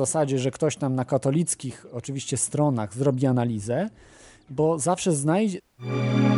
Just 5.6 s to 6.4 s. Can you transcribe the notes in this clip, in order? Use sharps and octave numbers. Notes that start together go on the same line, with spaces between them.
B2 G#3 C#4 D6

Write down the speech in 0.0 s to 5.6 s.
zasadzie, że ktoś tam na katolickich oczywiście stronach zrobi analizę, bo zawsze znaleźć,